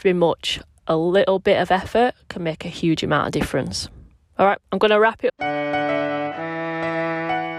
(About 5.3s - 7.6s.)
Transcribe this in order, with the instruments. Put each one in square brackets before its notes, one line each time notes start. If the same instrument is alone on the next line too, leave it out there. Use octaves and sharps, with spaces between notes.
[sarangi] D3 [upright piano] F#5
[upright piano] F#5
E5
[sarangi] E3
[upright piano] E5
F#5